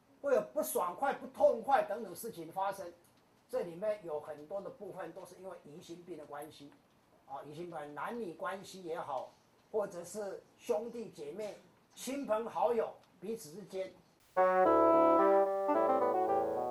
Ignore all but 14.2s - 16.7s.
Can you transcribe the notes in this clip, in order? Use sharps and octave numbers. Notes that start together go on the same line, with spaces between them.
F#3
D2 E4
D2
G3
G3
D4
A2 E4
C4
A2 B3
F#4
E2 G4
B2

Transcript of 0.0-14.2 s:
会有不爽快、不痛快等等事情发生。这里面有很多的部分都是因为疑心病的关系，啊，疑心病男女关系也好，或者是兄弟姐妹、亲朋好友彼此之间，